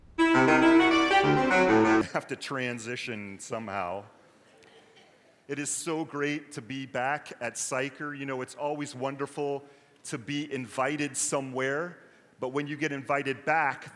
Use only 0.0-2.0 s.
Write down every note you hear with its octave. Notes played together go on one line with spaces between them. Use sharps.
E4
C3
D#3
E4
F#4
D5
G4
D2
C4
F#3
A2
A2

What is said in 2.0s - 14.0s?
to have to transition somehow. It is so great to be back at Sychar. You know, it's always wonderful to be invited somewhere, but when you get invited back,